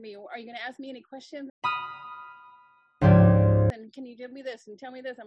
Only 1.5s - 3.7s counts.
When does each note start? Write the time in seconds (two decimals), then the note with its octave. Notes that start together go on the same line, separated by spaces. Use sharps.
1.64 B5 D#6 F6
3.01 C#2 G#2 F3 G4 D5 G#6